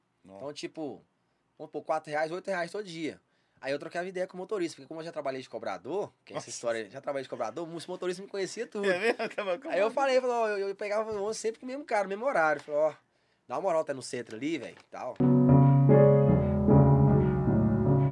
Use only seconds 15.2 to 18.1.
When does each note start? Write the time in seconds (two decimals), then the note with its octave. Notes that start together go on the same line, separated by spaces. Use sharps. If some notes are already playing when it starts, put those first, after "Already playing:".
Already playing: C#3 F#3 B3
15.49 C#3
15.89 G#3 C#4 G#4 D5
16.28 E1
16.68 D2 C#3 G#3
17.07 B1
17.47 A2 F#3
17.86 C#3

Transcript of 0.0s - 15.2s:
Então, tipo, vamos pôr 4 reais, 8 reais todo dia. Aí eu trocava ideia com o motorista, porque como eu já trabalhei de cobrador, que é essa Nossa. história, já trabalhei de cobrador, os motoristas me conheciam tudo. É mesmo? Tava com- Aí eu falei, ó, eu, eu pegava o ônibus sempre com o mesmo cara, o mesmo horário. Falei, ó, dá uma moral, tá no centro ali, velho, tal.